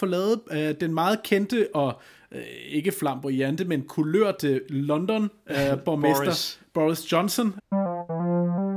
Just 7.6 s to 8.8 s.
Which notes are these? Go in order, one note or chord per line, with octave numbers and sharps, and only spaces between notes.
G3
F3
E3
F3
G3